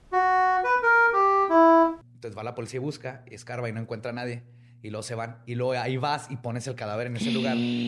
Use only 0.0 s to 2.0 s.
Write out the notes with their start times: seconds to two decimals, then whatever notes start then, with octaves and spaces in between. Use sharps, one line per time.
0.12 F#4
0.64 B4
0.82 A#4
1.13 G4
1.50 E4